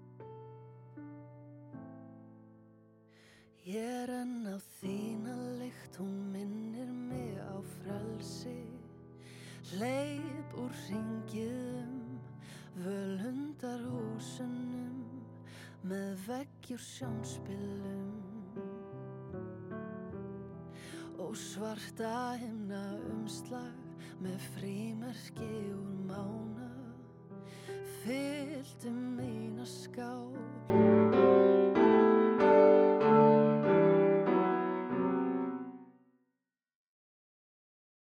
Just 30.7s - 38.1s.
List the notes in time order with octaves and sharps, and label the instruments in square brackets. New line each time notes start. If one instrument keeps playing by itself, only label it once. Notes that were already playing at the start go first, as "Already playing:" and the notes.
Already playing: [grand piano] A2 F#3 A3 D4 G4
G3 C4 F#4
B2 A3 E4 G4
B2 G3 B3 D4 A4
D3 A3 D4
E3 G3 D4
F#3 B3 E4
C3 F#3 B3